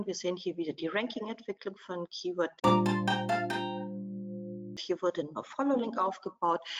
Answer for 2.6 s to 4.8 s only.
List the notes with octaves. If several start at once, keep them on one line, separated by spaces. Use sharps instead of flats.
A#2 G3 D4 F4 C5 A#5 D6
A5 C6
G5 A#5
F5 A5
G5 A#5